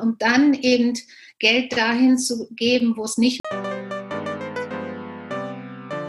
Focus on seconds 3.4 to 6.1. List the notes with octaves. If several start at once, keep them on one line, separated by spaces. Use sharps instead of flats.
D#5
B2 G3 B3 D5
D5
C5
D5
G2 D#3 G#3 B3 D5
D5
C5
B4
G2 F3 G#3 B3 C5
C3 G3 B3 D5
D3 F3 D5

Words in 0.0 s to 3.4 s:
um dann eben Geld dahin zu geben, wo es nicht